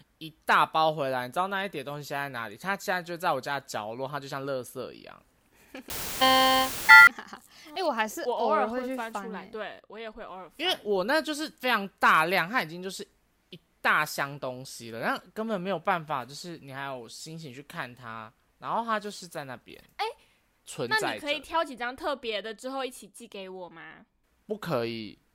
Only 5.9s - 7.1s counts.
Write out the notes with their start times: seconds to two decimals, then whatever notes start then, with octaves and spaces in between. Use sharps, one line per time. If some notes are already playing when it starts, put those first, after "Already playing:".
6.21 C4
6.89 A5 F6 B6 C7